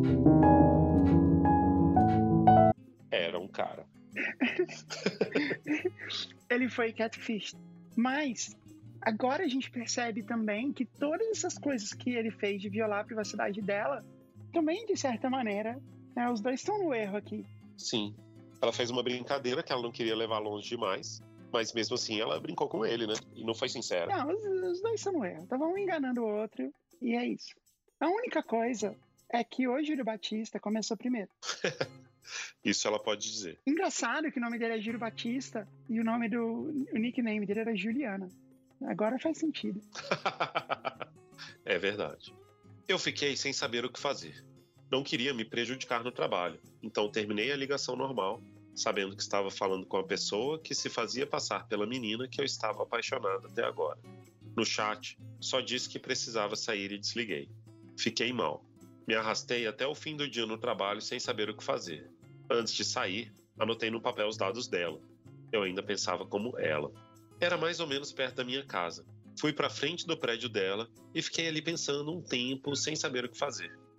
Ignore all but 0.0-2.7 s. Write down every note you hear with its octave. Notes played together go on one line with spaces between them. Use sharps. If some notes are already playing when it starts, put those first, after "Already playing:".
Already playing: C3 E3
E2
D#3
E2 G#5
D#3
E2
F#2
E3
E3
E3 G#5
F#2
E3
A2 F#5
A2
E3
A2 F#5
E5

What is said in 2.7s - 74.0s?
era um cara. Ele foi catfish. Mas Agora a gente percebe também que todas essas coisas que ele fez de violar a privacidade dela, também, de certa maneira, né, os dois estão no erro aqui. Sim. Ela fez uma brincadeira que ela não queria levar longe demais, mas mesmo assim ela brincou com ele, né? E não foi sincera. Não, os, os dois estão no erro. Estavam um enganando o outro, e é isso. A única coisa é que hoje o Batista começou primeiro. Isso ela pode dizer. Engraçado que o nome dele é Júlio Batista e o nome do o nickname dele era Juliana. Agora faz sentido. é verdade. Eu fiquei sem saber o que fazer. Não queria me prejudicar no trabalho, então terminei a ligação normal, sabendo que estava falando com a pessoa que se fazia passar pela menina que eu estava apaixonado até agora. No chat, só disse que precisava sair e desliguei. Fiquei mal. Me arrastei até o fim do dia no trabalho sem saber o que fazer. Antes de sair, anotei no papel os dados dela. Eu ainda pensava como ela. Era mais ou menos perto da minha casa. Fui para frente do prédio dela e fiquei ali pensando um tempo sem saber o que fazer.